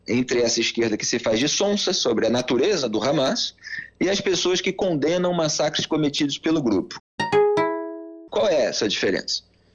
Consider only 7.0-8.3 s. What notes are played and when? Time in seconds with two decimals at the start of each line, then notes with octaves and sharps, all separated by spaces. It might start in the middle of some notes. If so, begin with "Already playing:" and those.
7.20 A#5
7.32 G#4
7.57 E4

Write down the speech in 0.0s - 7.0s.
entre essa esquerda que se faz de sonsa sobre a natureza do Hamas e as pessoas que condenam massacres cometidos pelo grupo.